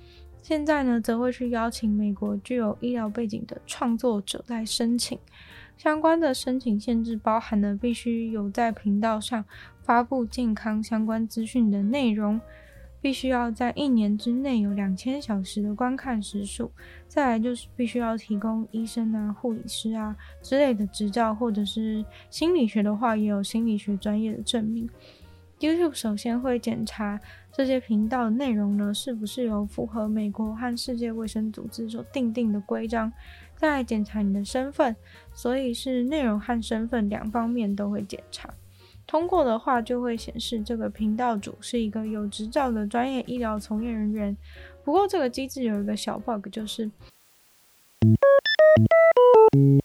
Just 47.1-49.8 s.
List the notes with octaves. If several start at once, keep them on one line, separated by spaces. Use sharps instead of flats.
A2
C#5
A6
D#5
A2
E5
B4
A4
C#3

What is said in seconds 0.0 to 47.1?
现在呢，则会去邀请美国具有医疗背景的创作者来申请。相关的申请限制包含了必须有在频道上发布健康相关资讯的内容。必须要在一年之内有两千小时的观看时数，再来就是必须要提供医生啊、护理师啊之类的执照，或者是心理学的话，也有心理学专业的证明。YouTube 首先会检查 这些频道的内容呢，是不是有符合美国和世界卫生组织所订定的规章，再检查你的身份，所以是内容和身份两方面都会检查。通过的话，就会显示这个频道主是一个有执照的专业医疗从业人员。不过，这个机制有一个小 bug，就是